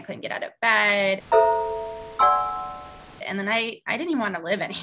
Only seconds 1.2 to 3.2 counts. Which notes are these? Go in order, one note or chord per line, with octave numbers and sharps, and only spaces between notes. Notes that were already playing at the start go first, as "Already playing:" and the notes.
A4 C5 E5 A#5
D5 F#5 G#5 C6 E6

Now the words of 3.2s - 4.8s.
And then I, I didn't even want to live